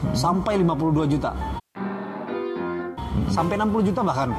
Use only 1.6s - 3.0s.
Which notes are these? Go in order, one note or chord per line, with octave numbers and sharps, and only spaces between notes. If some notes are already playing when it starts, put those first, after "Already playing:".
D#2 G#2 B2 G3
B3 F4 G4
F2
C4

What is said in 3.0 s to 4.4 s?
Sampai 60 juta bahkan.